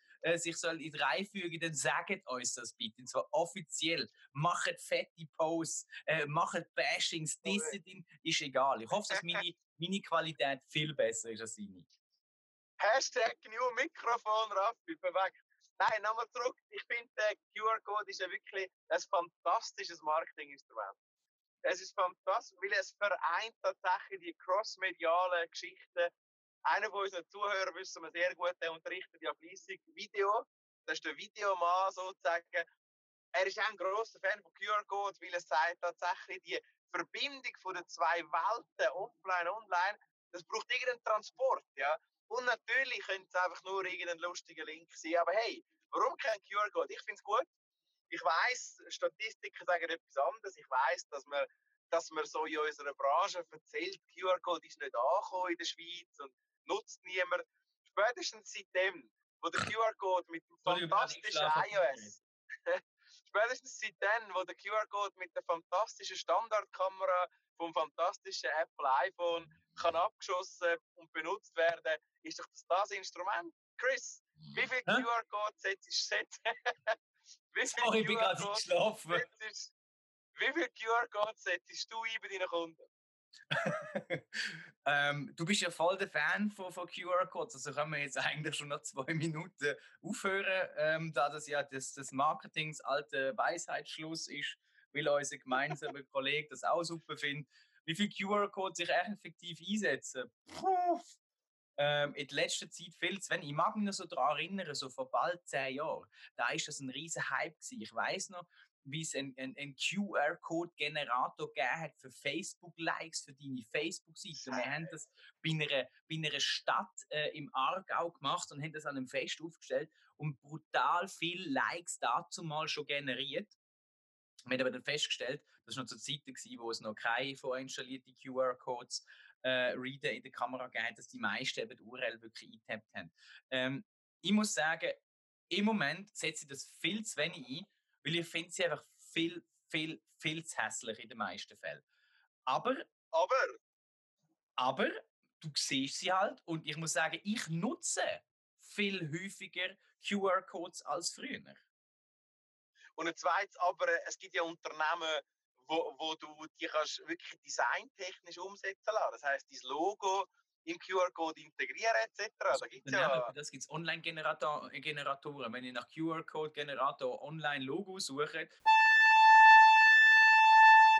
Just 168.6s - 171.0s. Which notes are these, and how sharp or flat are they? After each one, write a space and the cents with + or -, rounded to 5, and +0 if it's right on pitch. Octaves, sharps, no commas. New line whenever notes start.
A5 +5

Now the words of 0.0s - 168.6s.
äh, sich soll in drei fügen, dann sagt uns das bitte. Und zwar offiziell. Macht fette Posts, äh, macht Bashings, disset ihn, ist egal. Ich hoffe, dass meine, meine Qualität viel besser ist als seine. Hashtag New Mikrofon, Raffi, perfekt. Nein, nochmal zurück. Ich finde, der QR-Code ist ja wirklich ein fantastisches Marketinginstrument. Es ist fantastisch, weil es vereint tatsächlich die crossmedialen Geschichten. Einer von unseren Zuhörern wissen wir sehr gut, der unterrichtet ja fließig Video. Das ist der Videomann sozusagen. Er ist auch ein grosser Fan von QR-Code, weil er sagt tatsächlich, die Verbindung von den zwei Welten, offline, online, das braucht irgendeinen Transport, ja. Und natürlich könnte es einfach nur irgendein lustiger Link sein. Aber hey, warum kein QR-Code? Ich finde es gut. Ich weiß, Statistiken sagen etwas anderes. Ich weiß, dass man, dass man so in unserer Branche erzählt, QR-Code ist nicht angekommen in der Schweiz und nutzt niemand. Spätestens seitdem, wo der QR-Code mit dem fantastischen iOS spätestens seitdem, wo der QR-Code mit der fantastischen Standardkamera vom fantastischen Apple iPhone kann abgeschossen und benutzt werden, ist doch das, das Instrument. Chris, wie viel QR-Code setzt du? wie viel ich bin gerade geschlafen. Wie viel QR-Code setzt du ein bei deinen Kunden? ähm, du bist ja voll der Fan von, von QR-Codes, also können wir jetzt eigentlich schon nach zwei Minuten aufhören, ähm, da das ja das, das Marketings alte Weisheitsschluss ist, weil unser gemeinsamer Kollege das auch super findet. Wie viele QR-Codes sich effektiv einsetzen? Puh. Ähm, in der letzten Zeit viel zu wenig. Ich mag mich noch so daran erinnern, so vor bald zehn Jahren, da ist das ein riesen Hype gewesen. Ich weiß noch, wie es einen ein QR-Code-Generator gegeben hat für Facebook-Likes, für deine Facebook-Seite. Wir haben das bei einer, bei einer Stadt äh, im Aargau gemacht und haben das an einem Fest aufgestellt und brutal viele Likes dazu mal schon generiert. Wir haben aber dann festgestellt, das war noch zur Zeit, wo es noch keine vorinstallierte QR-Codes äh, Reader in der Kamera gab, dass die meisten eben die URL wirklich eingetappt haben. Ähm, ich muss sagen, im Moment setze ich das viel zu wenig ein, weil ich finde sie einfach viel, viel, viel zu hässlich in den meisten Fällen. Aber, aber, aber du siehst sie halt und ich muss sagen, ich nutze viel häufiger QR-Codes als früher. Und ein zweites, aber es gibt ja Unternehmen, wo, wo du die kannst wirklich designtechnisch umsetzen lassen. Das heißt, dein Logo im QR-Code integrieren etc. Da gibt's ja das gibt es Online-Generatoren. Wenn ihr nach QR-Code-Generator Online-Logo sucht,